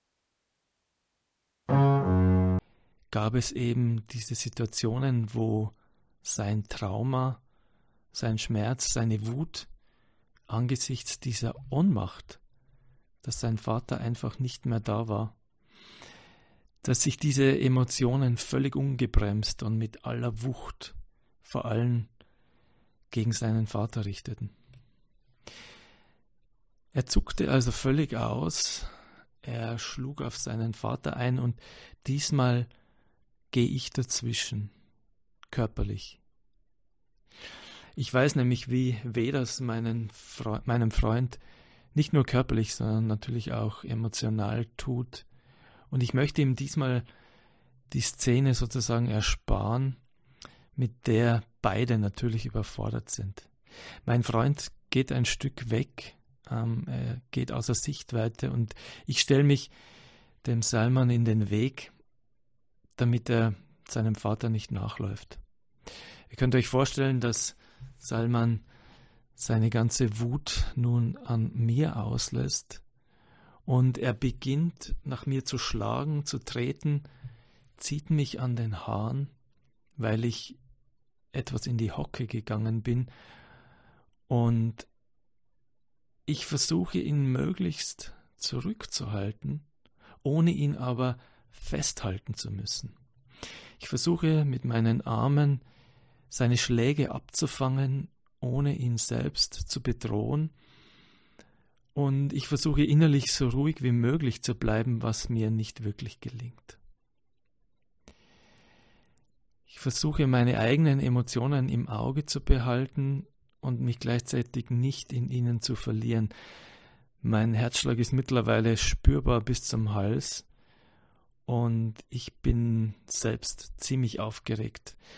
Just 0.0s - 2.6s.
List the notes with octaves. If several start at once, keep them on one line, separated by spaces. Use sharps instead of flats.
C#3
F#2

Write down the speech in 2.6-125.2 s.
gab es eben diese Situationen, wo sein Trauma, sein Schmerz, seine Wut angesichts dieser Ohnmacht, dass sein Vater einfach nicht mehr da war, dass sich diese Emotionen völlig ungebremst und mit aller Wucht vor allem gegen seinen Vater richteten. Er zuckte also völlig aus, er schlug auf seinen Vater ein und diesmal gehe ich dazwischen, körperlich. Ich weiß nämlich, wie weh das meinen Fre meinem Freund nicht nur körperlich, sondern natürlich auch emotional tut. Und ich möchte ihm diesmal die Szene sozusagen ersparen, mit der beide natürlich überfordert sind. Mein Freund geht ein Stück weg, ähm, er geht außer Sichtweite und ich stelle mich dem Salman in den Weg, damit er seinem Vater nicht nachläuft. Ihr könnt euch vorstellen, dass Salman seine ganze Wut nun an mir auslässt und er beginnt nach mir zu schlagen, zu treten, zieht mich an den Haaren, weil ich etwas in die Hocke gegangen bin und ich versuche ihn möglichst zurückzuhalten, ohne ihn aber festhalten zu müssen. Ich versuche mit meinen Armen seine Schläge abzufangen, ohne ihn selbst zu bedrohen, und ich versuche innerlich so ruhig wie möglich zu bleiben, was mir nicht wirklich gelingt. Ich versuche meine eigenen Emotionen im Auge zu behalten und mich gleichzeitig nicht in ihnen zu verlieren. Mein Herzschlag ist mittlerweile spürbar bis zum Hals und ich bin selbst ziemlich aufgeregt.